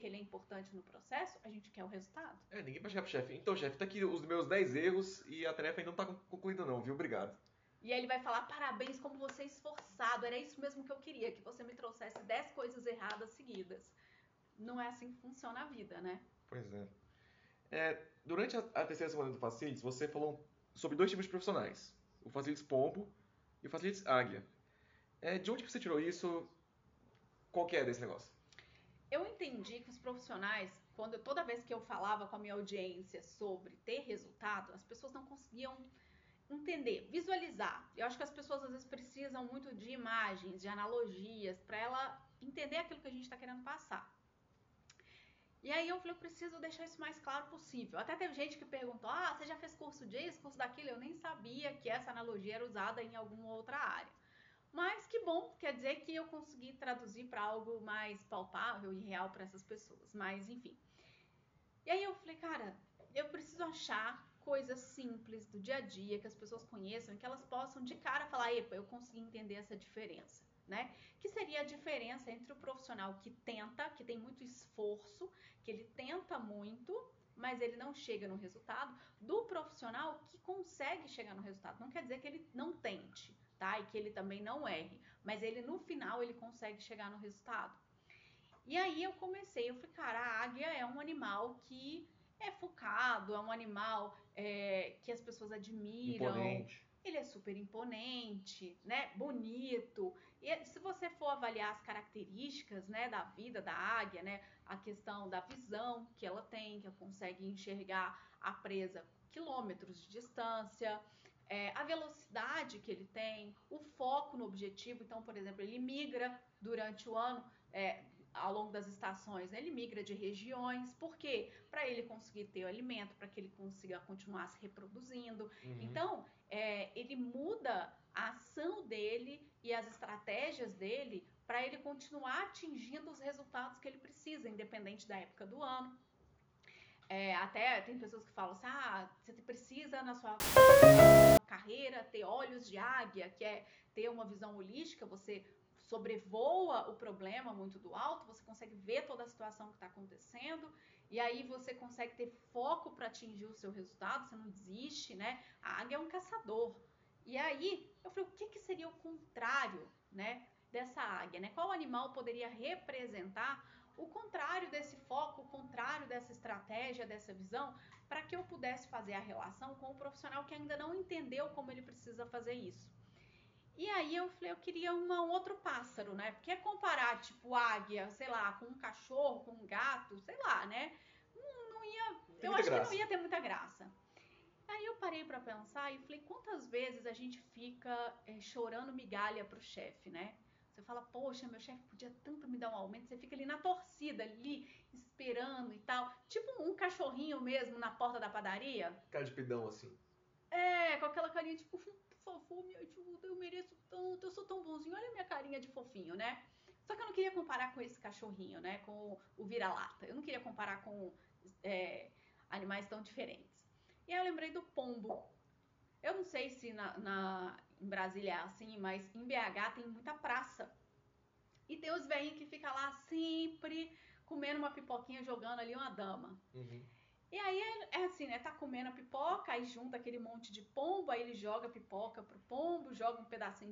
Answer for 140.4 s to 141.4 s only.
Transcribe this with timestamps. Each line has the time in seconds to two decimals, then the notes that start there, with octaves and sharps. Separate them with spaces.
140.56 C5
140.69 C#5
140.82 C#3 D#5
140.98 C#2 E5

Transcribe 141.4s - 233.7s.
carreira ter olhos de águia, que é ter uma visão holística, você sobrevoa o problema muito do alto, você consegue ver toda a situação que está acontecendo, e aí você consegue ter foco para atingir o seu resultado, você não desiste, né? A águia é um caçador. E aí eu falei: o que, que seria o contrário, né? Dessa águia, né? Qual animal poderia representar o contrário desse foco, o contrário dessa estratégia, dessa visão, para que eu pudesse fazer a relação com o profissional que ainda não entendeu como ele precisa fazer isso. E aí eu falei, eu queria um outro pássaro, né? Porque é comparar, tipo, águia, sei lá, com um cachorro, com um gato, sei lá, né? Não, não ia. eu acho graça. que não ia ter muita graça. Aí eu parei para pensar e falei, quantas vezes a gente fica é, chorando migalha pro chefe, né? Você fala, poxa, meu chefe podia tanto me dar um aumento. Você fica ali na torcida, ali, esperando e tal. Tipo um cachorrinho mesmo na porta da padaria. Cara de pidão, assim. É, com aquela carinha tipo, por favor, me ajuda, eu mereço tanto, eu sou tão bonzinho. Olha a minha carinha de fofinho, né? Só que eu não queria comparar com esse cachorrinho, né? Com o vira-lata. Eu não queria comparar com é, animais tão diferentes. E aí eu lembrei do pombo. Eu não sei se na, na, em Brasília é assim, mas em BH tem muita praça. E tem os velhinhos que ficam lá sempre comendo uma pipoquinha, jogando ali uma dama. Uhum. E aí é, é, assim, né? Tá comendo a pipoca, aí junta aquele monte de pombo, aí ele joga a pipoca pro pombo, joga um pedacinho